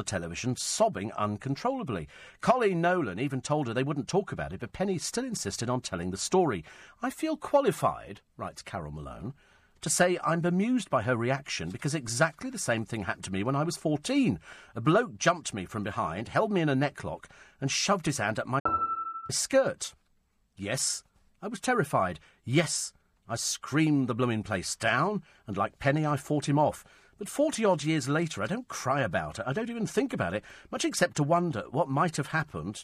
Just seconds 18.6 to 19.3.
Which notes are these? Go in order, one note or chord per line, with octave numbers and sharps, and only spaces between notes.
E6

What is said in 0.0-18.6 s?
television, sobbing uncontrollably. Coleen Nolan even told her they wouldn't talk about it, but Penny still insisted on telling the story. I feel qualified, writes Carole Malone, to say I'm bemused by her reaction because exactly the same thing happened to me when I was 14. A bloke jumped me from behind, held me in a necklock, and shoved his hand up my